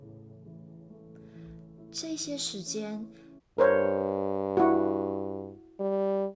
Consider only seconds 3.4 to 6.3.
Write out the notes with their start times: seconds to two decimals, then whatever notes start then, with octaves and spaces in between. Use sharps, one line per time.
3.58 G2 A#4 C5 C#5
4.57 E4 F#4
5.80 G3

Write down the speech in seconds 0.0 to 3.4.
这些时间，